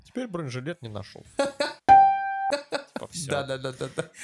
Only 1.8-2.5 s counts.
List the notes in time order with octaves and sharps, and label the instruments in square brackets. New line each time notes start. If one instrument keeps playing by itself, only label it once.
[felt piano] G5